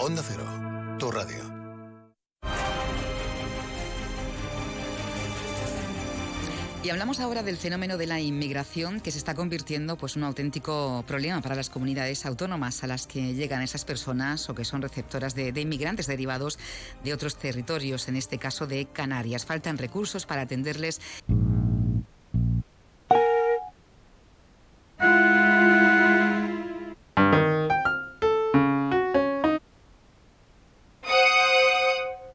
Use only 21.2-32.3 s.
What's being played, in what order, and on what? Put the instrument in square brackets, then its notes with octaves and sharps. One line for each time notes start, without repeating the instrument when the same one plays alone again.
[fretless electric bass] A#1 G#2
A#1
[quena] A#4 [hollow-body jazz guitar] F#5 G#5
[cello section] G#3 E4 F4 [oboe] F#5
[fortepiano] G2
D#3
G5
F6
A4
C#3
F#4
C#4
D#4
[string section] C5 F#5 D#6